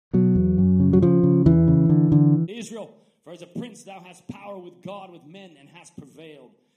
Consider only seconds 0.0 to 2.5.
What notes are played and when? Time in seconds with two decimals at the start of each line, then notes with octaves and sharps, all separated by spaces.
0.13 B2 F#3
0.35 E2
0.58 F#2
0.80 C#3
0.93 F#3
1.02 C#3 F3
1.23 C#3
1.46 E2 E3
1.67 C#3
1.89 D3
2.12 D3